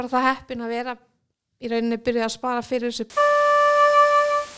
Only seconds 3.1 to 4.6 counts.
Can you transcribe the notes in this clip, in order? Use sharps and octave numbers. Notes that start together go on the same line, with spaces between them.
D5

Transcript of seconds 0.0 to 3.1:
bara það heppin að vera í rauninni byrja að spara fyrir þessu.